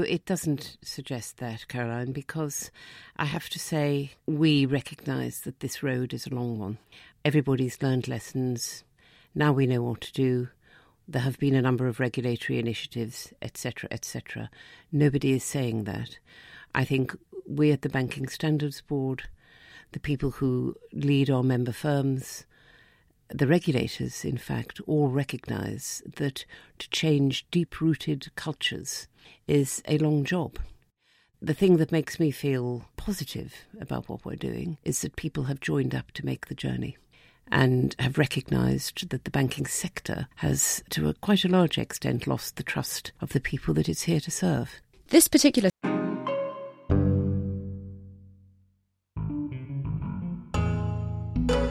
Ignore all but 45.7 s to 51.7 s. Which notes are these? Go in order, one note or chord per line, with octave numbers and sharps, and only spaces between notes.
F#2 C3 F3 G#3 D4 D#4
C#5 C6
F#1 G2
G#1
D4
C3
C#3
G#1
F#1
F3
E2 A2 E3 G#3
A#1 E3 B3
C#3 G#3 B4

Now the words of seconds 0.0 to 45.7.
it doesn't suggest that, Caroline, because I have to say we recognise that this road is a long one. Everybody's learned lessons. Now we know what to do. There have been a number of regulatory initiatives, etc., etc. Nobody is saying that. I think we at the Banking Standards Board, the people who lead our member firms, the regulators, in fact, all recognise that to change deep rooted cultures is a long job. The thing that makes me feel positive about what we're doing is that people have joined up to make the journey and have recognised that the banking sector has, to a quite a large extent, lost the trust of the people that it's here to serve. This particular